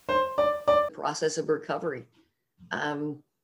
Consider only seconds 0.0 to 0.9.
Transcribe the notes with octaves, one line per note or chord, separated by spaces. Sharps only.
C5
D5
D5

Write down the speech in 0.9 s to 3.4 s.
process of recovery um,